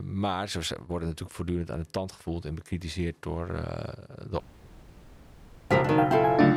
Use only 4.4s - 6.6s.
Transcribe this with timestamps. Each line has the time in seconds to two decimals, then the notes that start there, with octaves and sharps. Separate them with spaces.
5.71 F#1 B1 F3 G4 A#4 B6
5.84 D#3 D4
5.98 F5 G5
6.11 E4 F4 A4 G5
6.24 G#5
6.39 C#2 D3 F#3 A3 D4 A6